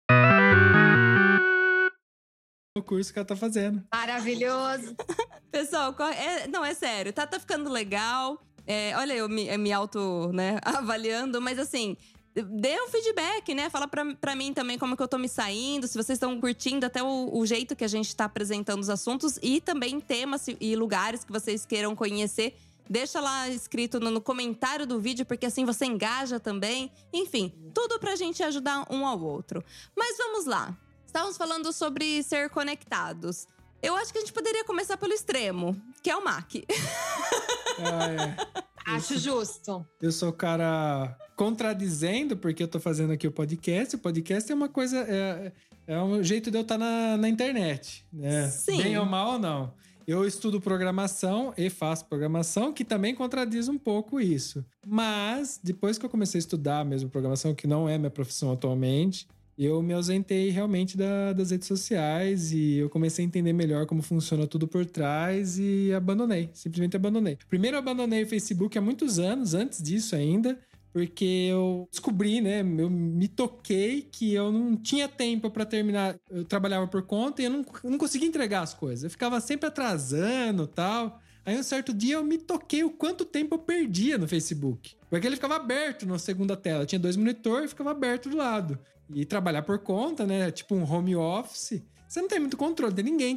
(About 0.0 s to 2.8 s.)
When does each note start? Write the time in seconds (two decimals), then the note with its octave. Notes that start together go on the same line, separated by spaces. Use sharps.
0.09 B2 D#5
0.23 E5
0.30 G3
0.38 B4
0.51 G2 F#4
0.74 D#3 G#3
0.95 A#2
1.16 G3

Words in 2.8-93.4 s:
o curso que ela tá fazendo. Maravilhoso. Pessoal, é, não, é sério, tá, tá ficando legal. É, olha, eu me, me auto, né, avaliando, mas assim, dê um feedback, né? Fala pra, pra mim também como que eu tô me saindo, se vocês estão curtindo até o, o, jeito que a gente tá apresentando os assuntos e também temas e lugares que vocês queiram conhecer. Deixa lá escrito no, no comentário do vídeo, porque assim você engaja também. Enfim, tudo pra gente ajudar um ao outro. Mas vamos lá. Estávamos falando sobre ser conectados. Eu acho que a gente poderia começar pelo extremo, que é o Mac. Ah, é. Acho justo. Eu sou o cara contradizendo, porque eu tô fazendo aqui o podcast. O podcast é uma coisa. É, é um jeito de eu estar na, na internet. Né? Sim. Bem ou mal, não. Eu estudo programação e faço programação, que também contradiz um pouco isso. Mas, depois que eu comecei a estudar mesmo programação, que não é minha profissão atualmente, eu me ausentei realmente da, das redes sociais e eu comecei a entender melhor como funciona tudo por trás e abandonei. Simplesmente abandonei. Primeiro, abandonei o Facebook há muitos anos, antes disso ainda porque eu descobri, né? Eu me toquei que eu não tinha tempo para terminar. Eu trabalhava por conta e eu não, eu não conseguia entregar as coisas. Eu ficava sempre atrasando tal. Aí um certo dia eu me toquei o quanto tempo eu perdia no Facebook. Porque ele ficava aberto na segunda tela. Tinha dois monitores e ficava aberto do lado. E trabalhar por conta, né? Tipo um home office. Você não tem muito controle, tem ninguém